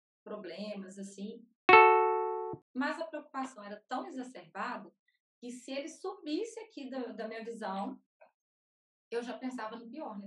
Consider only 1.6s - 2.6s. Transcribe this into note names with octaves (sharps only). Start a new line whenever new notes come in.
F#4 A4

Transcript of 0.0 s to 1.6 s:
problemas, assim.